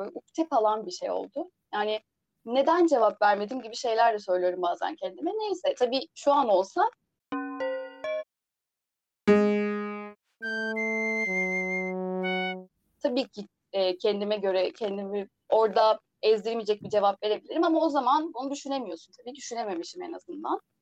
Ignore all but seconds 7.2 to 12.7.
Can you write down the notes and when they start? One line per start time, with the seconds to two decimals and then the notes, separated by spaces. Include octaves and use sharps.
7.32 C#4
7.60 C5
8.04 D#5
9.27 G#3
10.42 A3 G6
10.76 C7
11.27 F#3
12.22 F#5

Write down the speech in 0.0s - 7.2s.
böyle ukde kalan bir şey oldu. Yani neden cevap vermedim gibi şeyler de söylüyorum bazen kendime. Neyse tabii şu an olsa